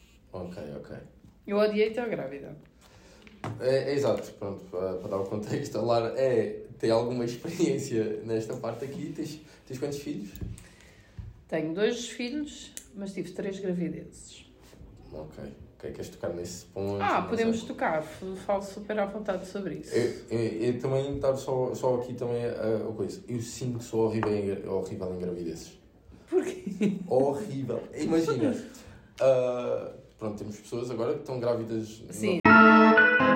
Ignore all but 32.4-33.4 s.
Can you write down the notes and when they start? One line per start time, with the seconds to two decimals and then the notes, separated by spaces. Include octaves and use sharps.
32.45 A3 D#4 E5 F6
32.97 B4 F#6
33.20 E3 G#3 C4